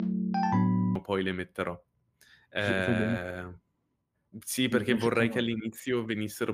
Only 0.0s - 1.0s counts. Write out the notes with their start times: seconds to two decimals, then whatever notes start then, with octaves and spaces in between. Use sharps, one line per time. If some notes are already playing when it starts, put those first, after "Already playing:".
Already playing: F#3 A3 E4
0.34 G5
0.43 A5
0.52 A2 F#3 B3 D4 B5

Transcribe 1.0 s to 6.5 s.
o poi le metterò. Eh, sì, perché vorrei che all'inizio venissero